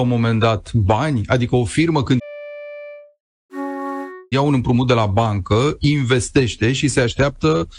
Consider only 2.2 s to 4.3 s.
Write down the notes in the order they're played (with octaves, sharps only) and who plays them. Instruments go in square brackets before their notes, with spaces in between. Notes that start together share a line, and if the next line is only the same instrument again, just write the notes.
[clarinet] D5
[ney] C#4 [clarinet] F#4